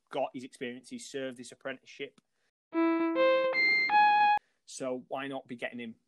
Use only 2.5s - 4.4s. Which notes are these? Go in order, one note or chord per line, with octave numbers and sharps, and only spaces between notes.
E4
C5
C7
G#5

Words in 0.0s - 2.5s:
got his experience. He's served his apprenticeship,